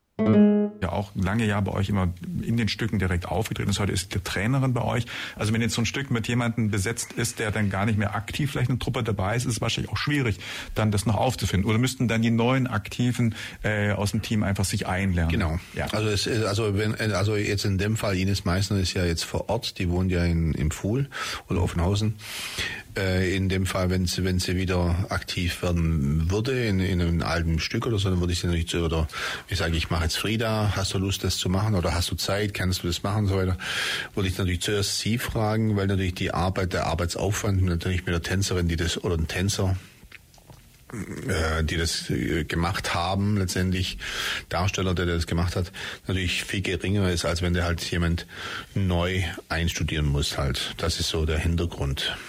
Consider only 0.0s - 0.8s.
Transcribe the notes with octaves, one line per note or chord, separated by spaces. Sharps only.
A3
A2
G#3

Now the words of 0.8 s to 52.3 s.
ja auch lange Jahre bei euch immer in den Stücken direkt aufgetreten ist. Heute ist die Trainerin bei euch. Also wenn jetzt so ein Stück mit jemandem besetzt ist, der dann gar nicht mehr aktiv vielleicht eine Truppe dabei ist, ist es wahrscheinlich auch schwierig, dann das noch aufzufinden. Oder müssten dann die neuen Aktiven äh, aus dem Team einfach sich einlernen? Genau. Ja. Also es, also wenn also jetzt in dem Fall Ines Meissner ist ja jetzt vor Ort, die wohnt ja in, im Fuhl oder Offenhausen in dem Fall, wenn sie, wenn sie wieder aktiv werden würde in, in einem alten Stück oder so, dann würde ich sie natürlich zu, oder ich sage, ich mache jetzt Frieda, hast du Lust, das zu machen oder hast du Zeit, kannst du das machen und so weiter, würde ich natürlich zuerst sie fragen, weil natürlich die Arbeit, der Arbeitsaufwand natürlich mit der Tänzerin, die das, oder ein Tänzer, äh, die das äh, gemacht haben, letztendlich Darsteller, der das gemacht hat, natürlich viel geringer ist, als wenn der halt jemand neu einstudieren muss halt. Das ist so der Hintergrund.